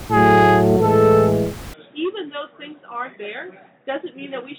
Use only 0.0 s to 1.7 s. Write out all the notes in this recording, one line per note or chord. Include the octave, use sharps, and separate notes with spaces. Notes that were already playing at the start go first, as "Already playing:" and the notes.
A2 F#3 A3 G#4
A2 E3 G#3 A4